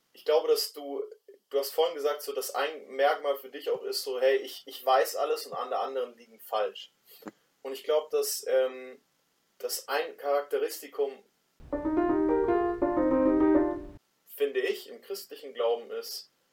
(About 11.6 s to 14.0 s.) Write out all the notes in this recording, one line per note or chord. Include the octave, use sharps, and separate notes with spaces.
D4
D#4
F4
D#4 G4
G4 A#4
G4
F4 G#4
D4 F4
C4 D#4
C4 D#4
D#4 G4
D#4 G4
D4 F4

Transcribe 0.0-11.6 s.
Ich glaube, dass du, du hast vorhin gesagt, so dass ein Merkmal für dich auch ist, so, hey, ich, ich weiß alles und alle anderen liegen falsch. Und ich glaube, dass ähm, das ein Charakteristikum,